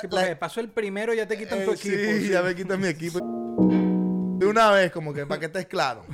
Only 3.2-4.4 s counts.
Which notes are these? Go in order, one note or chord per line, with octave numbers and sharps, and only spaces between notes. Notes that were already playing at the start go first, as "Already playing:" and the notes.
Already playing: A#3 F4 G#4 D#5
F#3 B3 D#4 G#4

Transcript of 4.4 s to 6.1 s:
Y una vez, como que para que estés claro.